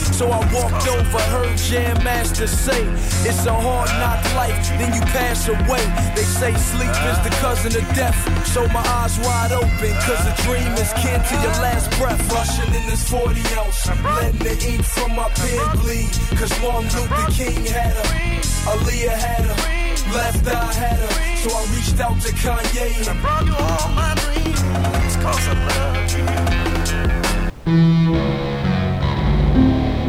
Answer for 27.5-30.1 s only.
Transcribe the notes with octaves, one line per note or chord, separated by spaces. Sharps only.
E3
C#2
F#2
C#2
G#1 D2
D1 A2 C4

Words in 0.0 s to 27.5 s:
So I walked over, heard Jam Master say It's a hard knock life, then you pass away. They say sleep is the cousin of death. So my eyes wide open Cause a dream is kin to your last breath. Rushing in this 40 ounce Letting the ink from my pen bleed. Cause Martin Luther King had her Aaliyah had her Left Eye had her So I reached out to Kanye. And I brought you all my dreams. Cause I love you.